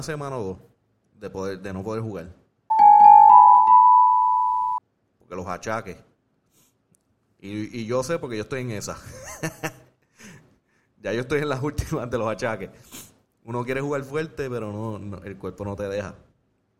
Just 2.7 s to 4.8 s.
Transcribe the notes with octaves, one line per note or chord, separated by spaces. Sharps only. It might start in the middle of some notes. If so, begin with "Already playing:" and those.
Already playing: A5
G#5
G#5
A5
B5
A5
B5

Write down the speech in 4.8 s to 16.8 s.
Porque los achaques. Y, yo sé porque yo estoy en esa. ya yo estoy en las últimas de los achaques. Uno quiere jugar fuerte, pero no, el cuerpo no te deja.